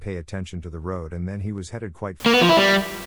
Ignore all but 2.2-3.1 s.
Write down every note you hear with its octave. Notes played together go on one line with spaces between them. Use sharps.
A#3
B3
F3
E4
G3